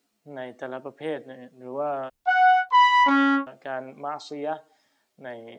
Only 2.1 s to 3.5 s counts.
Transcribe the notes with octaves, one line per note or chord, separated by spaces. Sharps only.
F#5
B5
C#4